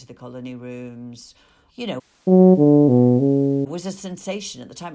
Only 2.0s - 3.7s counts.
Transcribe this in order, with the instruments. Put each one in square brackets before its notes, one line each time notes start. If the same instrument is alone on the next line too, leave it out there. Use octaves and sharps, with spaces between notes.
[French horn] F#3
D3
B2
C#3